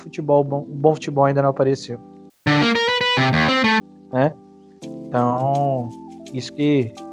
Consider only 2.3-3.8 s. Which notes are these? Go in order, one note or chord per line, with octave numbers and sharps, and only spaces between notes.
D3
A#3
A#4
B4
B4
C3
D#2
C4
A3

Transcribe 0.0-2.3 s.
futebol, o bom, o bom futebol ainda não apareceu?